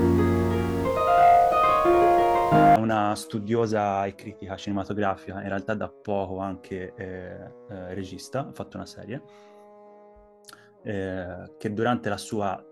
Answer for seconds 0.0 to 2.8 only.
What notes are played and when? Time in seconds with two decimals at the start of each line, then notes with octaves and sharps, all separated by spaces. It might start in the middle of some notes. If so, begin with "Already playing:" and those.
Already playing: F#2 F3 A#3
0.18 G#4
0.51 A#4
0.85 C5
0.96 D#5
1.07 F5
1.18 F#5
1.52 D#5
1.63 C5
1.68 C#5
1.85 F4
1.93 A#4
2.01 G#4
2.18 A#4
2.35 C5
2.51 D#3 G#3 C4 F5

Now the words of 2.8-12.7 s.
una studiosa e critica cinematografica, in realtà da poco anche eh, eh, regista, ha fatto una serie, eh, che durante la sua